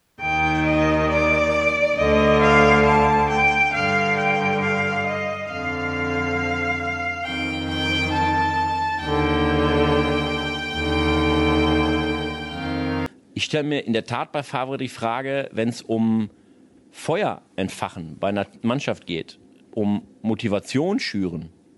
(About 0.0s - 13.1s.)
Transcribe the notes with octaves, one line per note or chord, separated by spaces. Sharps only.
D#2 D#3 G5
D#5
D5
D2 D3 D#5
F5
A5
G5
G2 D3 F5
G5
F5
D#5
F2 D3 F5
F2 D#3 G5
G5
A5
D#2 D3 G5
D#2 D3
F2 D#3 F5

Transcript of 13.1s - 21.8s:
ich stelle mir in der Tat bei Favre die Frage, wenn es um Feuer entfachen bei einer Mannschaft geht, um Motivation schüren,